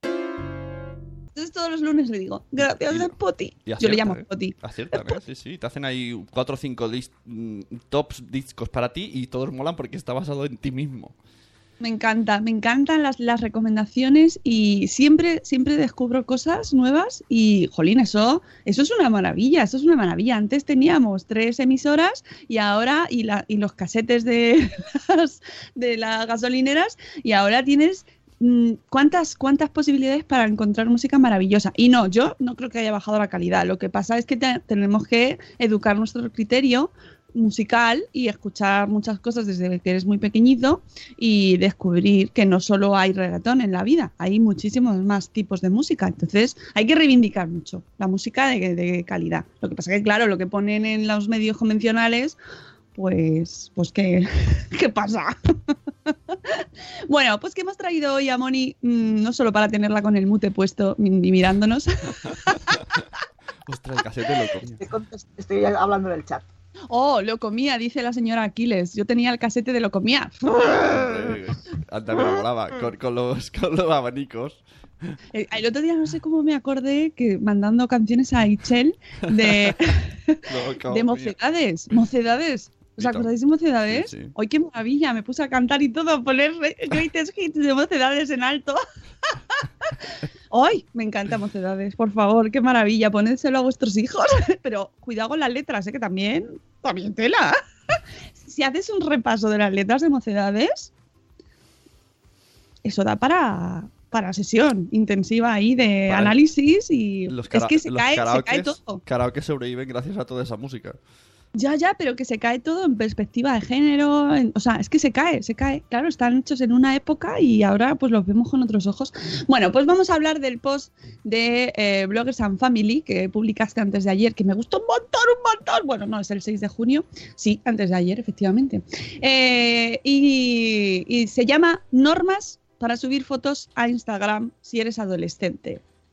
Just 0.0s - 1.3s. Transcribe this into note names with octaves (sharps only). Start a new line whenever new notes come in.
C#4 E4 F4 C5 D5
F#1 D#4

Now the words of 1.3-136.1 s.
Entonces todos los lunes le digo, gracias, Y Spotify. y Yo le acierta, llamo ¿eh? Spotify. Aciertan, ¿eh? Sí, sí. Te hacen ahí cuatro o cinco mm, tops discos para ti y todos molan porque está basado en ti mismo. Me encanta, me encantan las, las recomendaciones y siempre, siempre descubro cosas nuevas y, jolín, eso, eso es una maravilla, eso es una maravilla. Antes teníamos tres emisoras y ahora, y, la, y los casetes de las, de las gasolineras y ahora tienes mm, cuántas, cuántas posibilidades para encontrar música maravillosa. Y no, yo no creo que haya bajado la calidad. Lo que pasa es que te- tenemos que educar nuestro criterio musical y escuchar muchas cosas desde que eres muy pequeñito y descubrir que no solo hay reggaetón en la vida, hay muchísimos más tipos de música. Entonces hay que reivindicar mucho la música de, de calidad. Lo que pasa que, claro, lo que ponen en los medios convencionales, pues, pues ¿qué, ¿qué pasa? bueno, pues que hemos traído hoy a Moni, mm, no solo para tenerla con el mute puesto y mirándonos, Ostras, el casete lo comía. Estoy, estoy hablando en el chat. Oh, lo comía, dice la señora Aquiles. Yo tenía el casete de lo comía. Antes me enamoraba con, con los, con los abanicos. Eh, El otro día no sé cómo me acordé que mandando canciones a Ichel de, de mocedades. Mocedades. ¿Os acordáis de mocedades? Sí, sí. ¡Ay, qué maravilla! Me puse a cantar y todo, a poner re- greatest hits de mocedades en alto. ¡Ay! Me encanta Mocedades, por favor, qué maravilla, ponédselo a vuestros hijos. Pero cuidado con las letras, ¿eh? que también, también tela. si haces un repaso de las letras de Mocedades, eso da para, para sesión intensiva ahí de Vale. análisis y Los es que se los cae, se cae todo. karaokes sobreviven gracias a toda esa música. Ya, ya, pero que se cae todo en perspectiva de género. o sea, es que se cae, se cae. Claro, están hechos en una época y ahora pues los vemos con otros ojos. Bueno, pues vamos a hablar del post de eh, Bloggers and Family que publicaste antes de ayer, que me gustó un montón, un montón. Bueno, no, es el 6 de junio. Sí, antes de ayer, efectivamente. Eh, y, y se llama Normas para subir fotos a Instagram si eres adolescente.